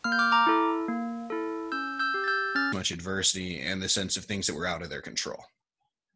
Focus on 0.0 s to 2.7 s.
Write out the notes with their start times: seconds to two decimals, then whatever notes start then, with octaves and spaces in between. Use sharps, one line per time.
0.04 A#3 F6
0.12 G6
0.19 D6 F6
0.32 A#5 D6
0.47 E4 A4
0.88 A#3
1.30 E4 A4
1.72 C#4 E6 G6
1.99 E6 G6
2.14 G4
2.24 A6
2.28 E6 G6
2.55 C#4 F6 A6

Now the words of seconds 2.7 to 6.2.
much adversity and the sense of things that were out of their control.